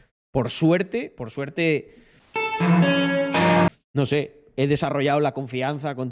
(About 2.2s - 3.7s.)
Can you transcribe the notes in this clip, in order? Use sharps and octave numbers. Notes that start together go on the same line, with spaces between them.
A4
E3 F3
C#4
G2 F3 F4 A#4 D#5 G#5